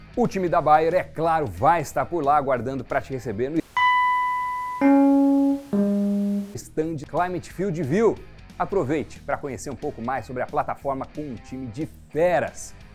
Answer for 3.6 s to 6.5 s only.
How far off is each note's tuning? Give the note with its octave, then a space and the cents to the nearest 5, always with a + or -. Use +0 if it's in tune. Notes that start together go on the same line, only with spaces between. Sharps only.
B5 +15
C#4 +0
G#3 -45